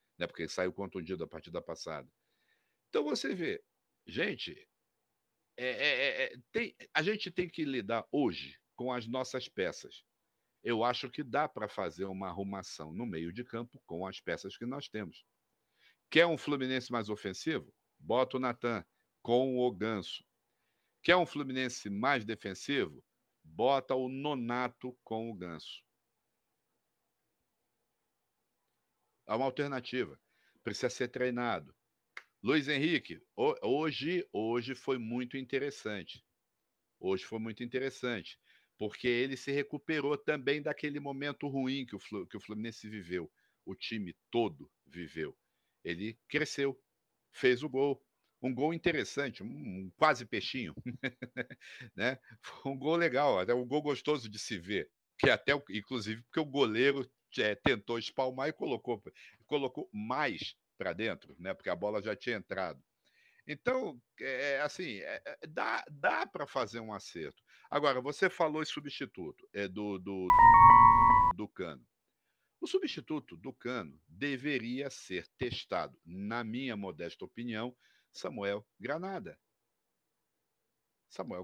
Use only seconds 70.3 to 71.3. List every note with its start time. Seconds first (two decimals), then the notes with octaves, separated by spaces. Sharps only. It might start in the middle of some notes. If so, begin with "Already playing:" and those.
Already playing: B5
70.39 A#5
70.54 C#6
70.70 B5
71.10 B5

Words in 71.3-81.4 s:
do Cano. O substituto do Cano deveria ser testado, na minha modesta opinião, Samuel Granada. Samuel